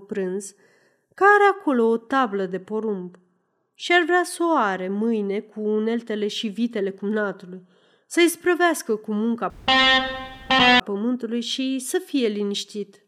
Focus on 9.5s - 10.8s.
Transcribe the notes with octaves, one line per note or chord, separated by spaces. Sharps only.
C4
C4
B3